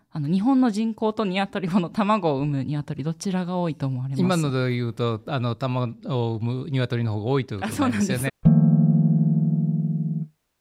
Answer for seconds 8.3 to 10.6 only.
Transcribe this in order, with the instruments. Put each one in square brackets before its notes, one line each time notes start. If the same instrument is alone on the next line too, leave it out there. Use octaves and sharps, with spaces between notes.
[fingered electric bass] D#3 F3 A3 A#3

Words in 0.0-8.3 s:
あの、日本の人口と鶏この卵を産む鶏、どちらが多いと思われます？今ので言うと、あの、卵を産む鶏の方が多いということなんですよね。